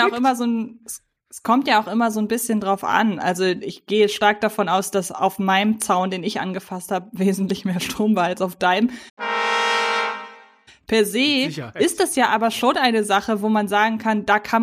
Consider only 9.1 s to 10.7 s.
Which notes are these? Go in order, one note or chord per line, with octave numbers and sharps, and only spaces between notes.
G#3 A3 C4 A#4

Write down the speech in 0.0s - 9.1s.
ja auch immer so ein, es kommt ja auch immer so ein bisschen drauf an. Also ich gehe stark davon aus, dass auf meinem Zaun, den ich angefasst habe, wesentlich mehr Strom war als auf deinem.